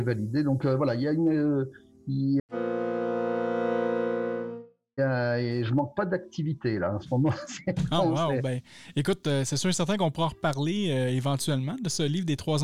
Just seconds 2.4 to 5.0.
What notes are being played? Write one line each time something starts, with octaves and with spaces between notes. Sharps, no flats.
A#2 F3 A#3 B3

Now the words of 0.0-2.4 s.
validé. Donc euh, voilà, il y a une il,